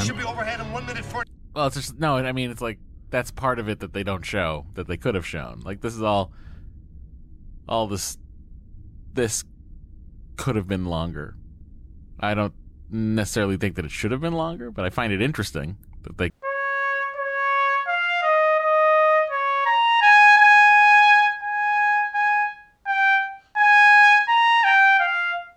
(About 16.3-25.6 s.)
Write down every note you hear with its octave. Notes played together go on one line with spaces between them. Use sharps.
C#5
C#5
F5
D#5
D#5
C#5
A#5
G#5
G#5
G#5
G#5
G5
G#5
A#5
G5
F5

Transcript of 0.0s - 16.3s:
Should be overhead in one minute forty. Well, it's just no. I mean, it's like that's part of it that they don't show that they could have shown. Like this is all, all this, this could have been longer. I don't necessarily think that it should have been longer, but I find it interesting that they